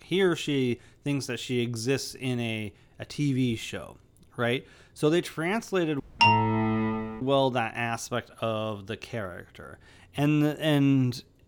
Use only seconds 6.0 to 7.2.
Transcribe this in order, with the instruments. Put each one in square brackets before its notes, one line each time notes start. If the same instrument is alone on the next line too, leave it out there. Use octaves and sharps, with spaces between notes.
[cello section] A2 [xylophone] A#5